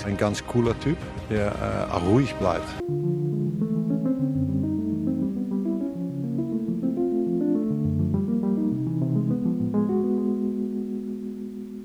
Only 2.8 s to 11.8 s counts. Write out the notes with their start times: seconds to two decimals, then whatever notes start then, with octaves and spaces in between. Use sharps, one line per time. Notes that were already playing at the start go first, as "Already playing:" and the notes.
Already playing: F4
2.89 D3
3.03 F3
3.17 D3
3.33 G#3
3.47 E3
3.62 A3
3.76 E3
3.90 C#4
4.06 C4
4.19 D3
4.35 F#2
4.49 G3
4.63 D#4
4.78 A3
4.93 E3
5.07 C4
5.22 G3
5.36 B3
5.51 G3
5.65 E4
5.81 C#4
5.96 F3
6.10 C#3
6.24 A#3
6.38 E4
6.53 A3
6.68 F3
6.83 C4
6.97 F4
7.12 A3
7.26 F3
7.41 D4
7.55 A3
7.71 D3
7.85 F#2
7.99 F3
8.14 G3
8.28 A#3
8.43 G3
8.57 D#4
8.72 C3
8.87 E3
9.01 C3
9.16 G#3
9.31 B3
9.45 F3
9.60 A2
9.74 G#3
9.89 F#4
10.04 B3
10.18 G#3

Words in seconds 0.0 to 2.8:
Ein ganz cooler Typ, der äh, ruhig bleibt.